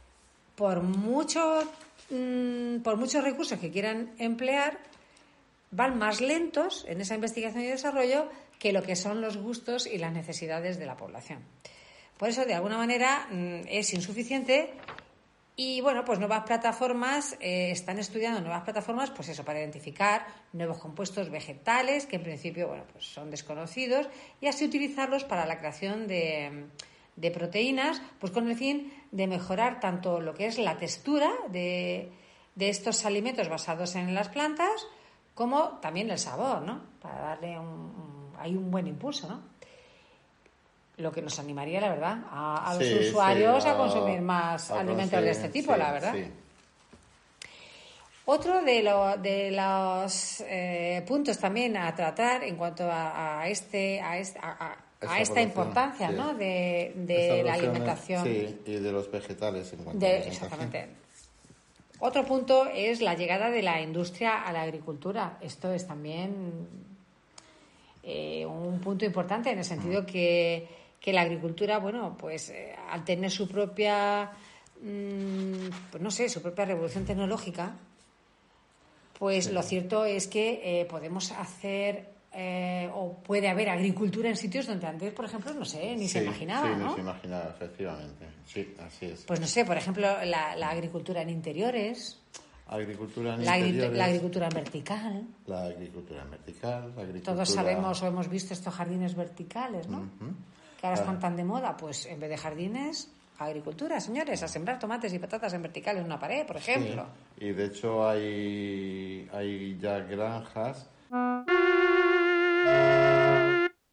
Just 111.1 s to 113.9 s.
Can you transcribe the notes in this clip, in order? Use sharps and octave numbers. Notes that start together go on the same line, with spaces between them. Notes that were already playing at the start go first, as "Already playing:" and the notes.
B3
F4 F#4
C#3 E5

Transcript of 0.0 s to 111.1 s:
por mucho, mm, por muchos recursos que quieran emplear, van más lentos en esa investigación y desarrollo que lo que son los gustos y las necesidades de la población. Por eso, de alguna manera, mm, es insuficiente y bueno, pues nuevas plataformas, eh, están estudiando nuevas plataformas, pues eso, para identificar nuevos compuestos vegetales que en principio, bueno, pues son desconocidos y así utilizarlos para la creación de, de proteínas, pues con el fin de mejorar tanto lo que es la textura de, de estos alimentos basados en las plantas, como también el sabor, ¿no? Para darle un, un- hay un buen impulso, ¿no? Lo que nos animaría, la verdad, a, a los Sí, usuarios sí, a consumir más a alimentos de este tipo, sí, la verdad. sí. Otro de, lo- de los eh, puntos también a tratar en cuanto a, a este, a, este- a- a- a esta importancia sí. ¿no? de, la alimentación. Sí, y de los vegetales en cuanto a De- alimentación. exactamente. Otro punto es la llegada de la industria a la agricultura. Esto es también eh, un punto importante en el sentido que, que la agricultura, bueno, pues eh, al tener su propia, pues no sé, su propia revolución tecnológica, pues lo cierto es que eh, podemos hacer eh, o puede haber agricultura en sitios donde antes, por ejemplo, no sé, ni se imaginaba, Sí, ¿no? ni se imaginaba, efectivamente. Sí, así es. Pues no sé, por ejemplo, la, la agricultura en interiores, agricultura en la, interiores, la agricultura vertical. la agricultura vertical, la agricultura... Todos sabemos o hemos visto estos jardines verticales, ¿no? Que ahora Ah. están tan de moda. Pues en vez de jardines, agricultura, señores, a sembrar tomates y patatas en vertical en una pared, por ejemplo. Sí, Y de hecho hay, hay ya granjas,